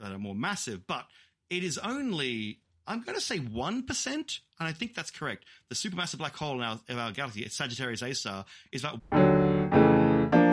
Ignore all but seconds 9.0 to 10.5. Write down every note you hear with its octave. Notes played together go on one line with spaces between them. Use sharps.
D#2 D3 F#3
F2 C#3 E3 A3
F3 A#3 D4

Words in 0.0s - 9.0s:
that are more massive, but it is only, I'm going to say 1%, and I think that's correct. The supermassive black hole in our, in our galaxy, it's Sagittarius A star, is about